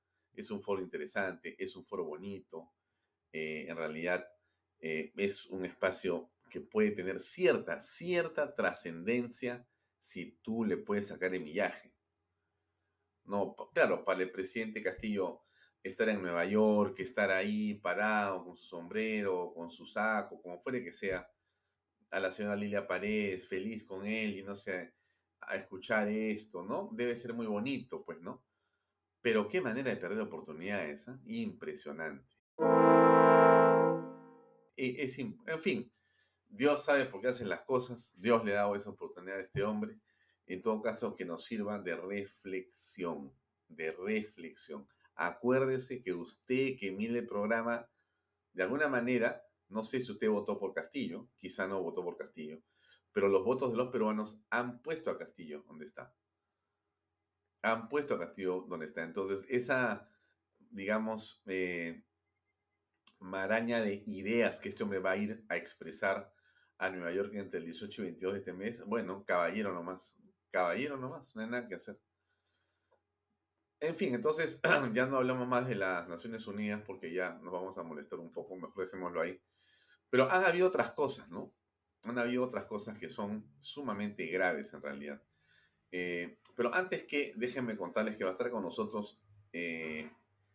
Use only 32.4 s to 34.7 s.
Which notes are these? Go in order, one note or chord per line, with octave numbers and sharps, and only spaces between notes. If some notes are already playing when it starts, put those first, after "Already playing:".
E3 A3 C4 E4 A#4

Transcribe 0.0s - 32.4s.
Es un foro interesante, es un foro bonito, eh, en realidad eh, es un espacio que puede tener cierta, cierta trascendencia si tú le puedes sacar el millaje. No, claro, para el presidente Castillo estar en Nueva York, estar ahí parado con su sombrero, con su saco, como fuere que sea, a la señora Lilia Paredes, feliz con él y no sé, a escuchar esto, ¿no? Debe ser muy bonito, pues, ¿no? Pero qué manera de perder oportunidades, esa, impresionante.